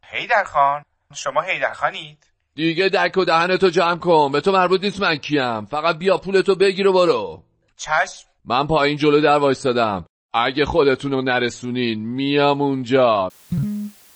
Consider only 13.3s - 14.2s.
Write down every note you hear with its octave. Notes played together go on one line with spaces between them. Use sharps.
F3
C#3
G#3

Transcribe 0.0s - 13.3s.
هیدر خان شما هیدر خانید دیگه دک و دهنتو جمع کن. به تو مربوط نیست من کیم. فقط بیا پولتو بگیر و برو. چشم. من پایین جلو در وایستادم. اگه خودتونو نرسونین میام اونجا.